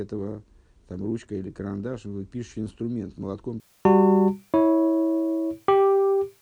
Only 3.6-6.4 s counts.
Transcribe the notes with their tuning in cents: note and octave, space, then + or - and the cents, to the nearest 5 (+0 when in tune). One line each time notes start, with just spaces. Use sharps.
G3 +0 F#4 +0 A5 +45
E4 -20 C#5 +0
G4 +0 D6 +10